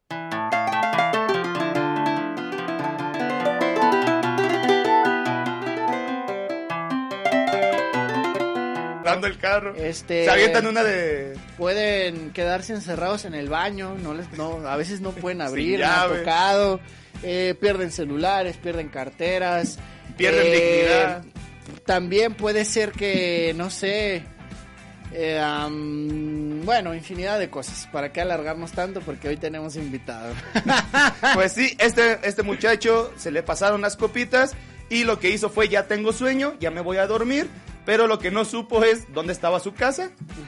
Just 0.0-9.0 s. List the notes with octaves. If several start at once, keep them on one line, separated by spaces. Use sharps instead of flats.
E3
A2
A2 F5
G5
A3
F5
E3
F5
A3 A4
G4
F3
F4
D3
E4
D3 F4
A3
E4
F3
B3 F4
G4
F3
E4
D3
E4
D3 F4
E4
B3
C5
F3
D5
E4 C5
A4
B3
G4
B2
E4
B2 F4
G4
E4
F4
G4
B3
G4
E4 A4
B3 G4
B2 E4
B2 F4
E4 G4
A4
B3 C5
C4
G3
E4
E3
C4
G3
F5
C4 E5
F5
G3
F5
E4
C5
B2 B4
A4
C4
F4
G3
F4
B3
E3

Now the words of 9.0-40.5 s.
Andando el carro. Este- Se avientan una de... pueden quedarse encerrados en el baño, no les, no, a veces no pueden abrir, Sin me ha llave. tocado, eh, pierden celulares, pierden carteras, Pierden eh, dignidad. También puede ser que, no sé, eh, bueno, infinidad de cosas. ¿Para qué alargarnos tanto? Porque hoy tenemos invitado. Pues sí, este, este muchacho se le pasaron las copitas y lo que hizo fue ya tengo sueño, ya me voy a dormir, pero lo que no supo es dónde estaba su casa.